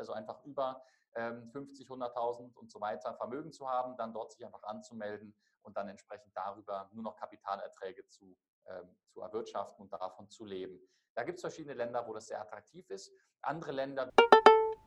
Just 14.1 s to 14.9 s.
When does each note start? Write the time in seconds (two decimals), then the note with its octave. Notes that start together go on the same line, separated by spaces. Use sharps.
14.18 A#4
14.32 A4
14.46 A4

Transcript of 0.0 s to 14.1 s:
also einfach über 50, ähm, 100.000 und so weiter Vermögen zu haben, dann dort sich einfach anzumelden und dann entsprechend darüber nur noch Kapitalerträge zu, ähm, zu erwirtschaften und davon zu leben. Da gibt es verschiedene Länder, wo das sehr attraktiv ist. Andere Länder